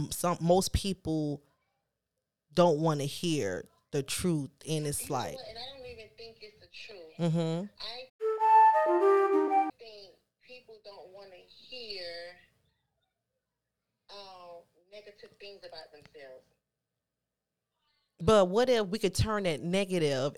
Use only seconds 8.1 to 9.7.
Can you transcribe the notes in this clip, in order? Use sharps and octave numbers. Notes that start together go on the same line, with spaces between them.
A4
A5
D#5
F4
G4
D#4
G5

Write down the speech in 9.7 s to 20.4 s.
think people don't want to hear um, negative things about themselves. But what if we could turn that negative